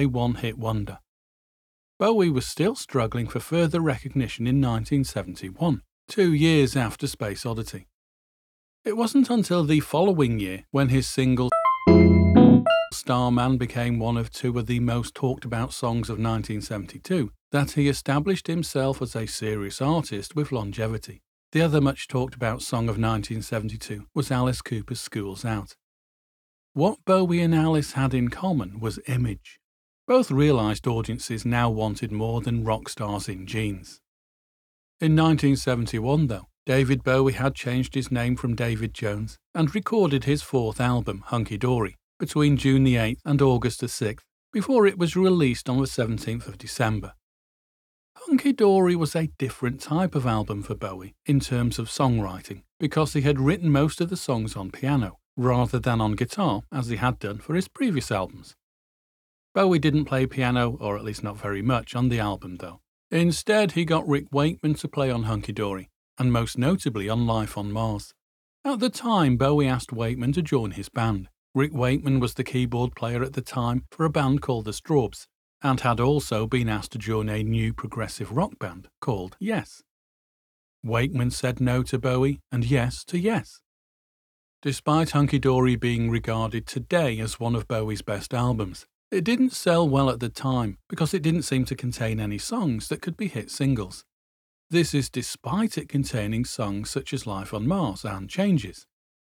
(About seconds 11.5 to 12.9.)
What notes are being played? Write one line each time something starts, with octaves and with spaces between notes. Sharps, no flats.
E5
C6
F2 F3 G#3 E4 C7
A2 C#3 F3 B3
E5 F6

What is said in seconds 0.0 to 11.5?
one hit wonder. Bowie was still struggling for further recognition in 1971 two years after Space Oddity. It wasn't until the following year, when his single